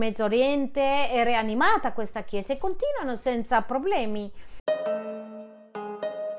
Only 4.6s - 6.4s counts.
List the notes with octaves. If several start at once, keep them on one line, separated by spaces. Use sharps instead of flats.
D#5
A3
G#3
D#5